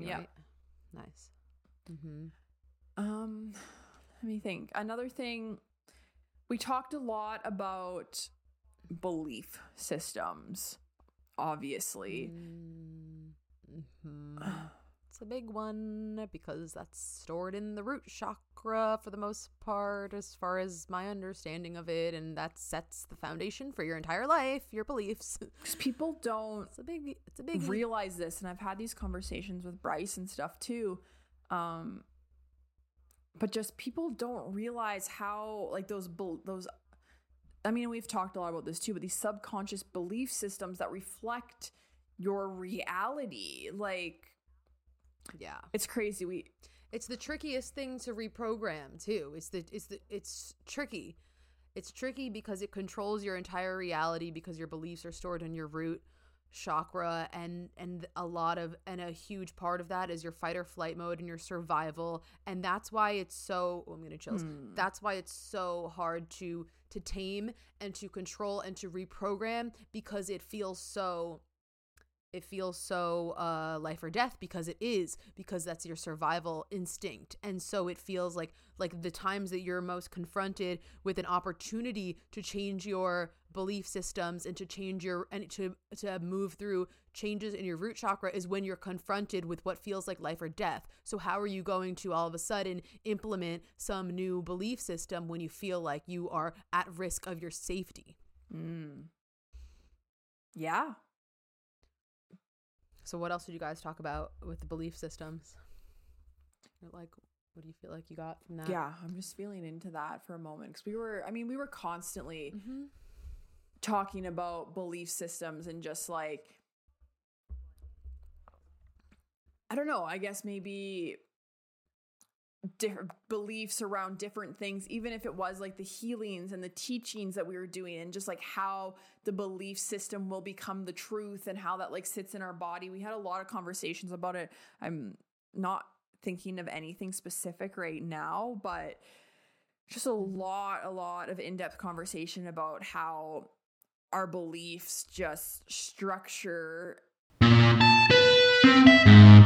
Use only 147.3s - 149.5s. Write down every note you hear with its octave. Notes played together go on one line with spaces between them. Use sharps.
A#2
A5
B4
C4
E5
G#2